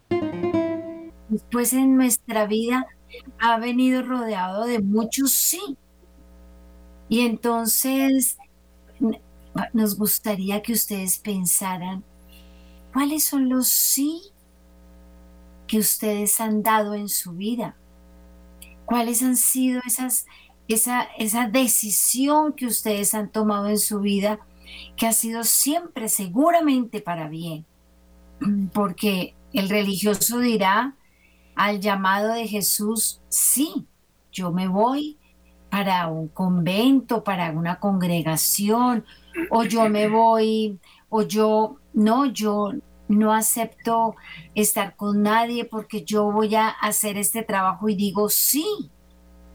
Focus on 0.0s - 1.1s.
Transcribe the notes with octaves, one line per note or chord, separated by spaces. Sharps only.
F4
D#4
F3
F4
E4